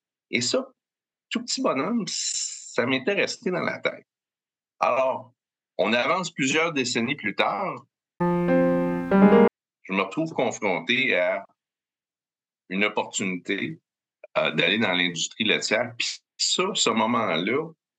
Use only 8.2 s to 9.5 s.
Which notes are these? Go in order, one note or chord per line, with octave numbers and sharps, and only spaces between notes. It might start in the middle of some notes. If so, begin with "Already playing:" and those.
Already playing: F3
C4
G3
G#3
A#3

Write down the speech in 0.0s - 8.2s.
Et ça, tout petit bonhomme, ça m'était resté dans la tête. Alors, on avance plusieurs décennies plus tard.